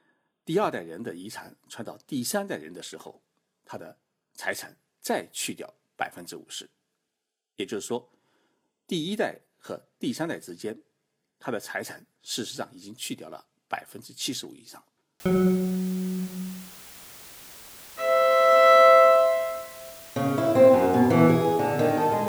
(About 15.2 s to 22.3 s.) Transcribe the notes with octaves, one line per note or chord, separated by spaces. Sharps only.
F#3
C5 E5
C#3
E4
C4
F#2
B2
E3
G#4
D3
D#3
A4
G#3